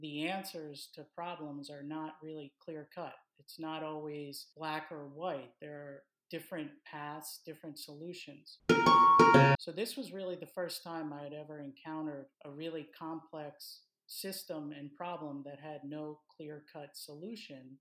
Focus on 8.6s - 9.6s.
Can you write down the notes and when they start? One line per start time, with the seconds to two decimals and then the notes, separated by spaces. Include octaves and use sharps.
8.69 A#4
8.86 C#6
9.19 A#4
9.34 C#3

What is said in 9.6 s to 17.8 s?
So, this was really the first time I had ever encountered a really complex system and problem that had no clear cut solution.